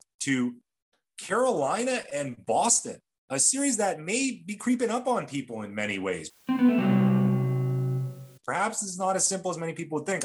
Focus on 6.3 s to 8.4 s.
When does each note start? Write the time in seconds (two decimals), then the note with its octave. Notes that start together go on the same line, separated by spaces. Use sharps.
6.49 C4
6.59 B3
6.69 A3
6.78 C3 F#3 G3